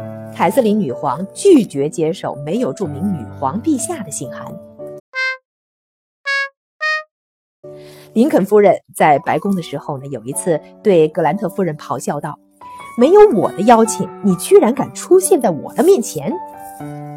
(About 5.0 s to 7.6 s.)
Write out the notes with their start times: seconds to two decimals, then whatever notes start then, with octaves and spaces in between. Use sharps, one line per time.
5.15 C5
6.27 C#5
6.82 D#5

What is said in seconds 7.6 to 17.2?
林肯夫人在白宫的时候呢，有一次对格兰特夫人咆哮道：“没有我的邀请，你居然敢出现在我的面前！”